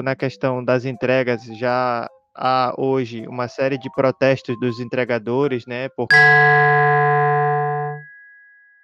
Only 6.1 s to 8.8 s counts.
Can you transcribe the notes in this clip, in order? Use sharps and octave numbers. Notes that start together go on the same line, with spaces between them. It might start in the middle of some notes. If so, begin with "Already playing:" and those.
D3 G#6 B6